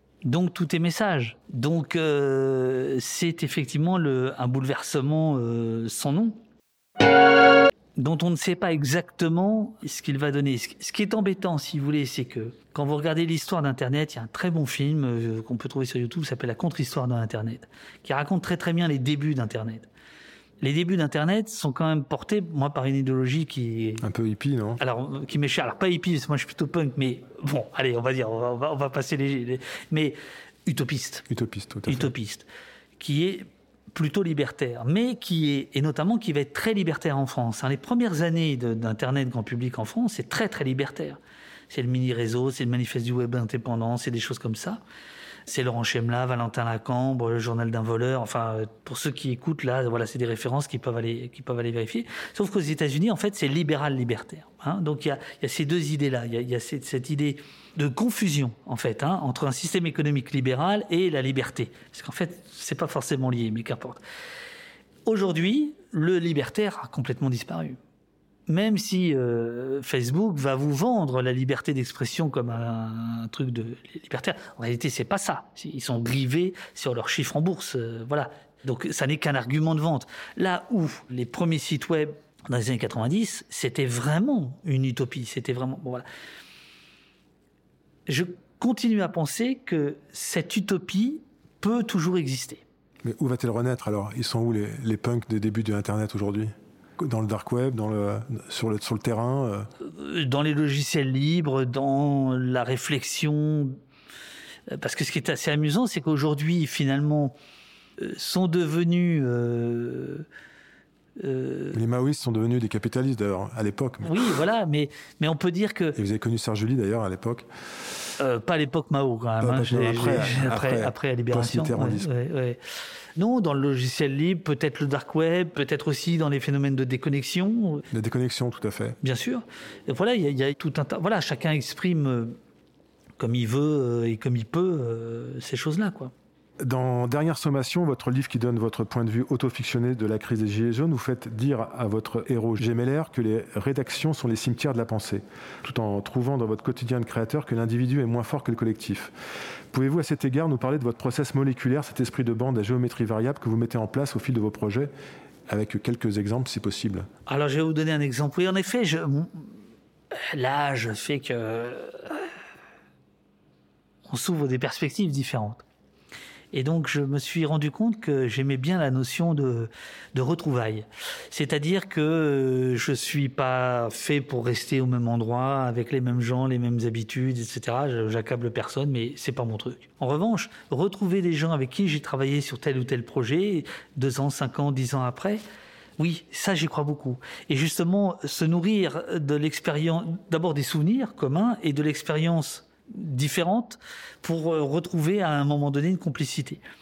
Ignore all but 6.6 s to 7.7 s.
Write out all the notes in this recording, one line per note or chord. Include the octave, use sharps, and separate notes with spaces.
C#3 A#3 C#5 F#5 F6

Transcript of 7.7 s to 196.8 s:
dont on ne sait pas exactement ce qu'il va donner. Ce qui est embêtant, si vous voulez, c'est que quand vous regardez l'histoire d'Internet, il y a un très bon film qu'on peut trouver sur YouTube, qui s'appelle La contre-histoire d'Internet, qui raconte très très bien les débuts d'Internet. Les débuts d'Internet sont quand même portés, moi, par une idéologie qui est... Un peu hippie, non? Alors, qui chère. Alors, pas hippie, parce que moi, je suis plutôt punk, mais bon, allez, on va dire, on va, on va passer les... Mais utopiste. Utopiste, tout à fait. Utopiste. Qui est plutôt libertaire, mais qui est, et notamment qui va être très libertaire en France. Hein, les premières années d'Internet grand public en France, c'est très très libertaire. C'est le mini-réseau, c'est le manifeste du web indépendant, c'est des choses comme ça. C'est Laurent Chemla, Valentin Lacambre, le journal d'un voleur. Enfin, pour ceux qui écoutent là, voilà, c'est des références qui peuvent aller, qui peuvent aller vérifier. Sauf qu'aux États-Unis, en fait, c'est libéral libertaire. Hein. Donc il y a, y a, ces deux idées-là. Il y a, y a cette, cette, idée de confusion en fait hein, entre un système économique libéral et la liberté, parce qu'en fait, c'est pas forcément lié, mais qu'importe. Aujourd'hui, le libertaire a complètement disparu même si euh, Facebook va vous vendre la liberté d'expression comme un, truc de libertaire, en réalité c'est pas ça. Ils sont grivés sur leurs chiffres en bourse, euh, voilà. Donc ça n'est qu'un argument de vente. Là où les premiers sites web dans les années 90, c'était vraiment une utopie. C'était vraiment bon, voilà. Je continue à penser que cette utopie peut toujours exister. Mais où va-t-elle renaître alors? Ils sont où les, punks des débuts de Internet aujourd'hui? Dans le dark web, sur, le, terrain euh... Dans les logiciels libres, dans la réflexion. Parce que ce qui est assez amusant, c'est qu'aujourd'hui, finalement, euh, sont devenus... Euh, euh... Les maoïstes sont devenus des capitalistes d'ailleurs à l'époque. Mais... Oui, voilà, mais, mais on peut dire que. Et vous avez connu Serge Julie d'ailleurs à l'époque euh, Pas à l'époque Mao quand même. Hein, après, après, après, après, la libération. Ouais, ouais, ouais. Non, dans le logiciel libre, peut-être le dark web, peut-être aussi dans les phénomènes de déconnexion. La déconnexion, tout à fait. Bien sûr. Et voilà, il y, y, a tout un tas. Voilà, chacun exprime comme il veut et comme il peut euh, ces choses-là, quoi. Dans Dernière sommation, votre livre qui donne votre point de vue autofictionné de la crise des Gilets jaunes, vous faites dire à votre héros Gemeller que les rédactions sont les cimetières de la pensée, tout en trouvant dans votre quotidien de créateur que l'individu est moins fort que le collectif. Pouvez-vous à cet égard nous parler de votre process moléculaire, cet esprit de bande à géométrie variable que vous mettez en place au fil de vos projets, avec quelques exemples si possible? Alors je vais vous donner un exemple. Oui, en effet, je... l'âge fait que on s'ouvre des perspectives différentes. Et donc, je me suis rendu compte que j'aimais bien la notion de, de retrouvailles. C'est-à-dire que je suis pas fait pour rester au même endroit, avec les mêmes gens, les mêmes habitudes, etc. J'accable personne, mais c'est pas mon truc. En revanche, retrouver des gens avec qui j'ai travaillé sur tel ou tel projet, deux ans, cinq ans, dix ans après, oui, ça j'y crois beaucoup. Et justement, se nourrir de l'expérience, d'abord des souvenirs communs et de l'expérience différentes pour retrouver à un moment donné une complicité.